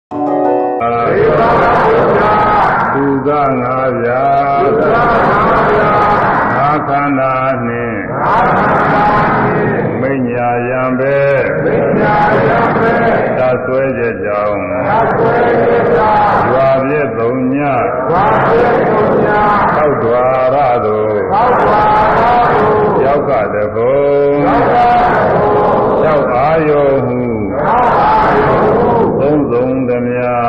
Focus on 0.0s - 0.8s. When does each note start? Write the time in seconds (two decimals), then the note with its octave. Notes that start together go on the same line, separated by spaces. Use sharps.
0.11 B2 D3
0.26 G4 G#4 C#5 D#5
0.44 C3 B4 A5
0.60 F#4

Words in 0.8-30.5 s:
လေးပါဗုဒ္ဓသူကငါဗျာသူကငါဗျာငါခန္ဓာနှင့်ငါခန္ဓာနှင့်မိညာယံပဲမိညာယံပဲသဆွဲချက်ကြောင့်သဆွဲချက်ကြောင့်ရွာပြည့်သုံးညရွာပြည့်သုံးညသောက်တော်ရသို့သောက်တော်ရသို့ရောက်ကတဘုံရောက်ကတဘုံသောက်အာယုဟုသောက်အာယုဟုသုံးစုံသမျှ